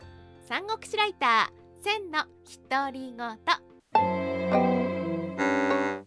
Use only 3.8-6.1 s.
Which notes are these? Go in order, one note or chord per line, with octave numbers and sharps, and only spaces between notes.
F#2 E4 C5 A5
G3 B3 D#5 G5
E3
G2 C#4
C#5